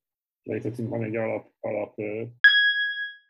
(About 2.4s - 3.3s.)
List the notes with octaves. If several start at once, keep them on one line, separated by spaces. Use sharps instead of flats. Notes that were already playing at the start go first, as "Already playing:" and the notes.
G#6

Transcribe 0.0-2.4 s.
Lejtettünk, van egy alap, alap